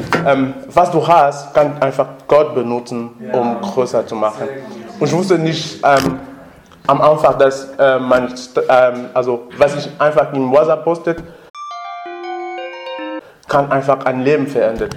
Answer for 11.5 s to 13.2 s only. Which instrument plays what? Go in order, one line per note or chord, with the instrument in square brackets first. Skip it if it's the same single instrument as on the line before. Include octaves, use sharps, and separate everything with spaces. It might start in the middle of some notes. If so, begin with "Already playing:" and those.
[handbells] D6
F5
G5
F4
F#5
C#7
C5
A#5
C5
D#4